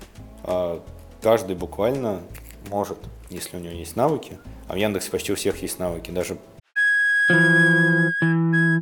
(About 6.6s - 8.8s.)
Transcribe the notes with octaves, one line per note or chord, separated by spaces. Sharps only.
G#6
E3 F3
E3
G#6